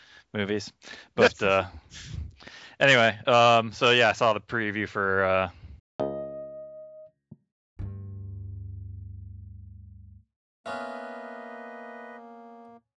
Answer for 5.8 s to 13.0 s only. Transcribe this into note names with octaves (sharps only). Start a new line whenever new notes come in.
C#2 D#5
D2 G2
A#3 B3 C#4 F4 B4 D#5 E5